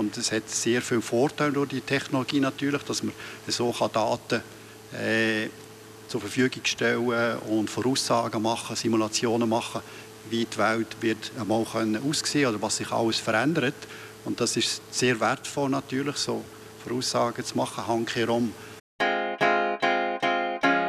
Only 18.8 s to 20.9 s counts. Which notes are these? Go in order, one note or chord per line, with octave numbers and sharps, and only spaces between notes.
G#3 C4 F4
G#3 C4 F4
G#3 C4 F4
G#3 C4 F4
F3 G#3 C#4 F4